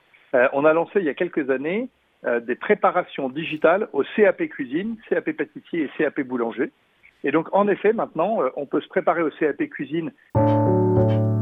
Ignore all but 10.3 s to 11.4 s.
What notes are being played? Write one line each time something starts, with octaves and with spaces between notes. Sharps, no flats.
A2 D4
F#3
A2